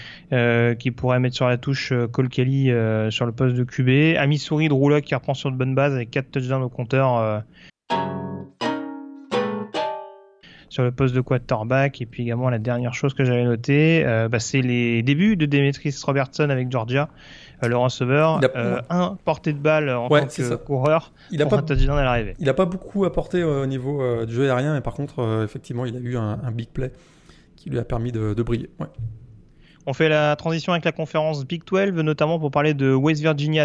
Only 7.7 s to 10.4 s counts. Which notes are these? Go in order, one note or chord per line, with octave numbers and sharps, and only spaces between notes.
G2 C#3 F#3 E5 G#5 A#5
C#4 D#4 A#4 D#5 G#5 B5
A#2 G#3 A3 A4 B4 G5
G4 D5 D#5 G#5 A5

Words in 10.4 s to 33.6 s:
sur le poste de quarterback. Et puis également la dernière chose que j'avais notée, bah, c'est les débuts de Demetris Robertson avec Georgia. le receveur, un porté de balle en tant que coureur. Il a pas, il a pas beaucoup apporté au niveau du jeu aérien, mais par contre, effectivement, il a eu un, big play qui lui a permis de, de briller. Ouais. On fait la transition avec la conférence Big 12, notamment pour parler de West Virginia,